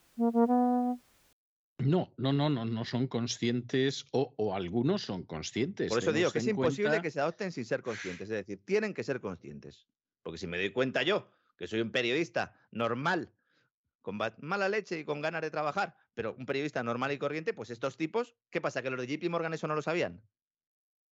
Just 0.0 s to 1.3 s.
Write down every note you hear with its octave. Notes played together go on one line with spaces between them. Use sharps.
A#3
A#3
B3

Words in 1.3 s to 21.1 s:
No, no, no, no, no son conscientes o, algunos son conscientes. Por eso digo que es imposible que se adopten sin ser conscientes. Es decir, tienen que ser conscientes. Porque si me doy cuenta yo, que soy un periodista normal, con mala leche y con ganas de trabajar, pero un periodista normal y corriente, pues estos tipos, ¿qué pasa? ¿Que los de JP Morgan eso no lo sabían?